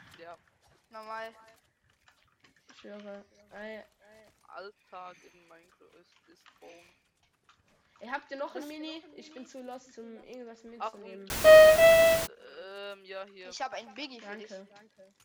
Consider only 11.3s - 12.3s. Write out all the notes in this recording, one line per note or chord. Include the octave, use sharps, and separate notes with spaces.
D#5
E5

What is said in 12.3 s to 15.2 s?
und ähm, ja hier. Ich habe ein Biggie für dich. Danke.